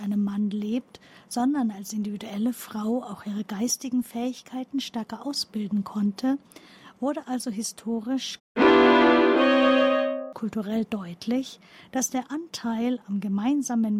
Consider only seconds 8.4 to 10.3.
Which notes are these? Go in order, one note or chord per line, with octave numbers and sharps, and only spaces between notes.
B3 D4 E4 F4 G4
C4 C#5 D#5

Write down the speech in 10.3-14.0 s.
kulturell deutlich, dass der Anteil am gemeinsamen